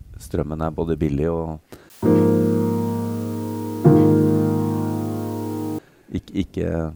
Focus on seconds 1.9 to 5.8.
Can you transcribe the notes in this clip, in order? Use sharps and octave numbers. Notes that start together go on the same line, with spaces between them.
G#2 F3 A#3
G#2 D#3 A#3 F4